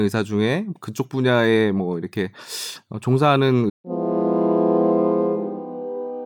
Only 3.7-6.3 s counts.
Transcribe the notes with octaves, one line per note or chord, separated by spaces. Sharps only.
F3 G#3 B3 E4
B3 D#4 G4 B4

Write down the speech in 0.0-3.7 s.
의사 중에 그쪽 분야에 뭐 이렇게 어, 종사하는